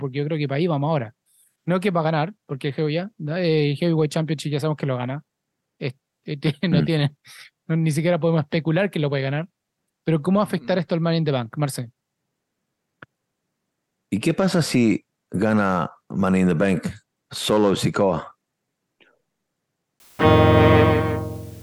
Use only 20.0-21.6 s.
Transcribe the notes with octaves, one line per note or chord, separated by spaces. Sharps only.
F2 A2 D#3